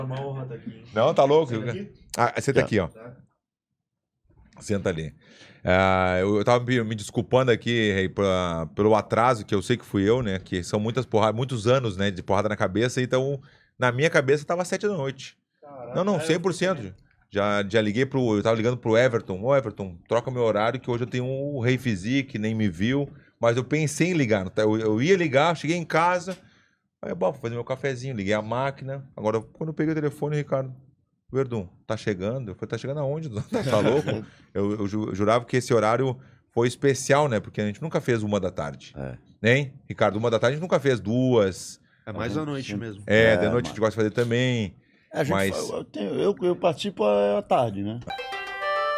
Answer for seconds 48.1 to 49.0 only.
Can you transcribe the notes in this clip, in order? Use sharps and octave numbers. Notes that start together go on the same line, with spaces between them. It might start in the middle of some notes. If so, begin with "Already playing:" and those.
Already playing: G5
C5
G4
G4
C5 D5
A4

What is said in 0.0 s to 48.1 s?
Uma honra estar aqui. Não, tá louco? Senta aqui? Ah, senta Tá. aqui, ó. Tá. Senta ali. Ah, eu, eu tava me, me desculpando aqui Rei, pra- pelo atraso, que eu sei que fui eu, né? Que são muitas porradas, muitos anos, né? De porrada na cabeça, então na minha cabeça tava sete da noite. Não, não, 100%. Já, já liguei pro. Eu tava ligando pro Everton. Ô, Everton, troca meu horário que hoje eu tenho o Rei Physique, nem me viu. Mas eu pensei em ligar. tá? Eu, eu ia ligar, cheguei em casa. Aí, bom, vou fazer meu cafezinho, liguei a máquina. Agora, quando eu peguei o telefone, Ricardo, Verdun, tá chegando? Eu falei, tá chegando aonde? Tá, tá louco? eu, eu ju- jurava que esse horário foi especial, né? Porque a gente nunca fez uma da tarde. É. Nem? Ricardo, uma da tarde a gente nunca fez duas. É mais Uhum, à noite mesmo. É, É, de noite a mas- gente gosta de fazer também. A gente Mas- fa- eu, tenho- eu, eu participo à tarde, né?